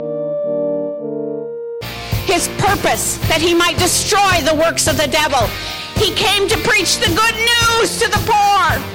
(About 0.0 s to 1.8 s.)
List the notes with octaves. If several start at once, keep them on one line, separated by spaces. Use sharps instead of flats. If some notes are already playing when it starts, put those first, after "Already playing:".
Already playing: D#3 A#3 D4 D5
D#3 G3 A#3 D4
D3 A3 D4 A#4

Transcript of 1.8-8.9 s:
His purpose that he might destroy the works of the devil. He came to preach the good news to the poor.